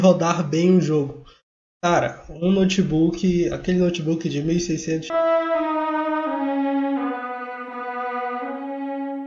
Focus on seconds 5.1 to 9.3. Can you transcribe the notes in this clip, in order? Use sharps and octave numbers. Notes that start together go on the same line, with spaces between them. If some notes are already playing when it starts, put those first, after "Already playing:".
Already playing: E4
D#4
C#4
B3
B3
C#4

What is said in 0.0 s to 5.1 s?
rodar bem um jogo. Cara, um notebook, aquele notebook de 1.600